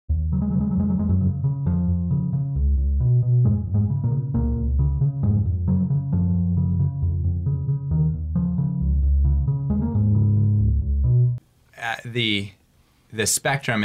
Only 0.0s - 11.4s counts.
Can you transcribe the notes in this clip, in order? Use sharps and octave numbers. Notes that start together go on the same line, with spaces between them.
D#2
C#3 F#3
G#3
C#3 F#3
G#3
F#3
F2 G#3
F#3
F2 G#3
F#2 F#3
C#3
C#3
F2 F3
F2
C#3
C#3
C#2
C#2
B2
B2
F2 G#2 G#3
F2
G#2 G#3
C#3
A#2 A#3
C#3
C#2 A#2 A#3
C#2
C#3
C#3
F2 G#2 G#3
F2
F#2 C#3 F#3
C#3
F#2 F3
F#2
C#3
C#3
F2
F2
C#3
C#3
D#2 D#3
D#2
C#3 F3
C#3
C#2
C#2
C#3
C#3
D#2 G#3
A#3
D#2 G#2 G#3
C#3
C#3
C#2
C#2
B2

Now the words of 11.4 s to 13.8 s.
uh, the the spectrum